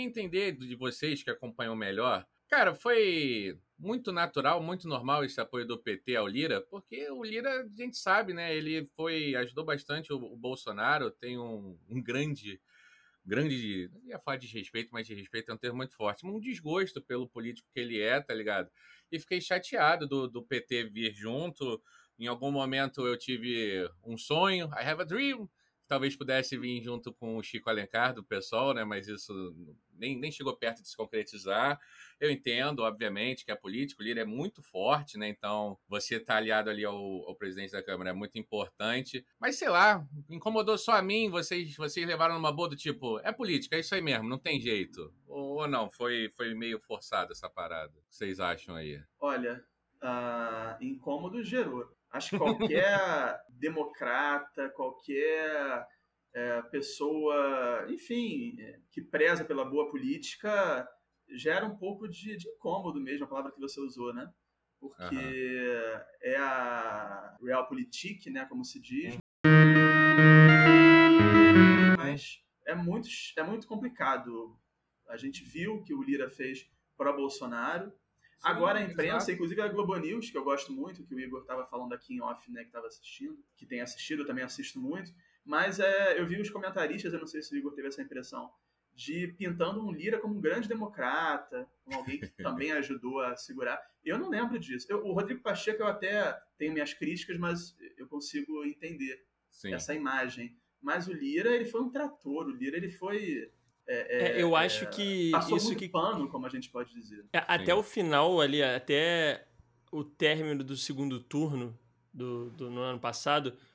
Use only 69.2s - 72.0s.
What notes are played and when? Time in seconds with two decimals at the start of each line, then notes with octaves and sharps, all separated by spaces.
69.44 D#3
69.75 D#4
70.18 D#3
70.48 F5
70.66 E4
71.19 G#2
71.34 E4
71.55 F#3
71.78 F#4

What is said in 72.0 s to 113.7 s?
mas é muito, é muito complicado. A gente viu que o Lira fez para Bolsonaro, Agora a imprensa, inclusive a Globo News, que eu gosto muito, que o Igor estava falando aqui em off, né, que estava assistindo, que tem assistido, eu também assisto muito, mas é, eu vi os comentaristas, eu não sei se o Igor teve essa impressão, de pintando um Lira como um grande democrata, como alguém que também ajudou a segurar. Eu não lembro disso. Eu, o Rodrigo Pacheco eu até tenho minhas críticas, mas eu consigo entender Sim. essa imagem. Mas o Lira, ele foi um trator, o Lira, ele foi é, é, eu é, acho que passou isso muito que pano, como a gente pode dizer. É, até o final ali, até o término do segundo turno do, do no ano passado,